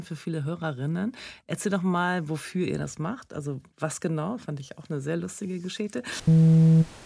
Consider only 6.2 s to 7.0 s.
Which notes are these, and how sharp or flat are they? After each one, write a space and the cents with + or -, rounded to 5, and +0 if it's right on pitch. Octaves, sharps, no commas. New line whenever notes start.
E3 -35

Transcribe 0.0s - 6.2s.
für viele Hörerinnen. Erzähl doch mal, wofür ihr das macht. Also was genau, fand ich auch eine sehr lustige Geschichte,